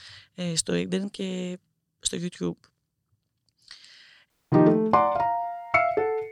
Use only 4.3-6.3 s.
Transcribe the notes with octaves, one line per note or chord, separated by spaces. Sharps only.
D#3 F3 A#3 D#4 G4
A3
D5 F#5 G#5 A#5 C6 D6
F5 A#5
E5 F5 E6 F6 C7 C#7
A4 F#5